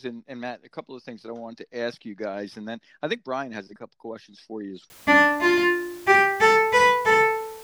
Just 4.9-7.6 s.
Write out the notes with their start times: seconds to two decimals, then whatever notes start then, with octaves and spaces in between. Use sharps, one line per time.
5.07 D4
5.41 F4
6.07 G4
6.40 A4
6.73 B4
7.06 A4